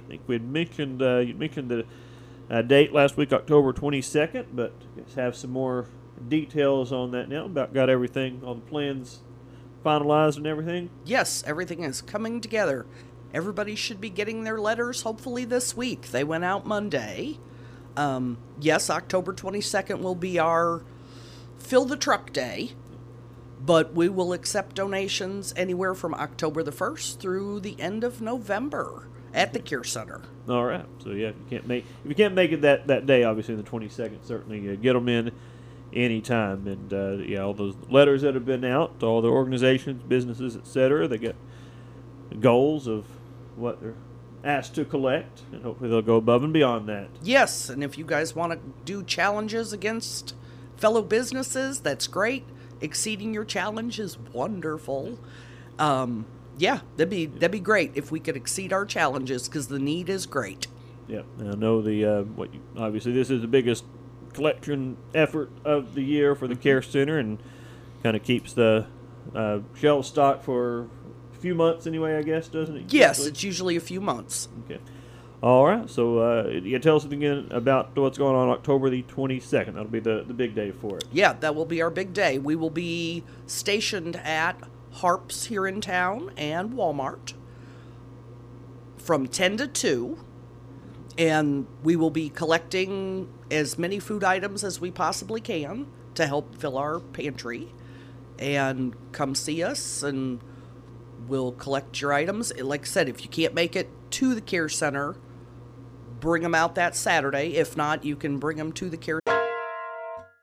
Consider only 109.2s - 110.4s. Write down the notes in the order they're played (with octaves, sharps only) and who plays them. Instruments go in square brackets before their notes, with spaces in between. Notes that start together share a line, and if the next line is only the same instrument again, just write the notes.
[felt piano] A#4 E5 F5 C6 F6 G#6